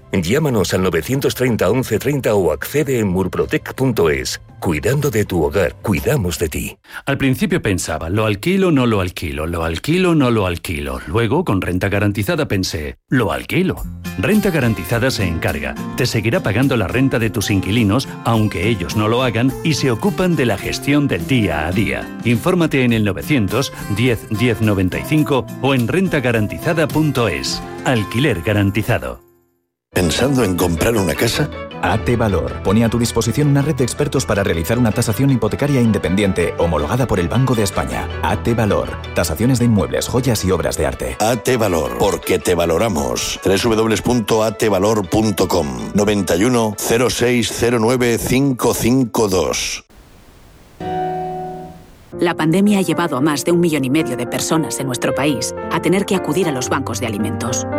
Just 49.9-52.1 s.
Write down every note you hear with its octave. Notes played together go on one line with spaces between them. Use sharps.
E2 F#3 D#4 F#4 D5 E5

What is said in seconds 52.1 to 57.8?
La pandemia ha llevado a más de un millón y medio de personas en nuestro país a tener que acudir a los bancos de alimentos.